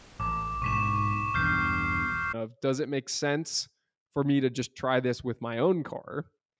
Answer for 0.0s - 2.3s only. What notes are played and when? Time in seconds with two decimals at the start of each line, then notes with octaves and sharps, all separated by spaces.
0.20 A1 D6
0.62 B1 G#2 C#6 B6 E7
1.34 B1 E2 G2 F6 G6 C7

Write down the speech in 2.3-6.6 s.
of, does it make sense for me to just try this with my own car?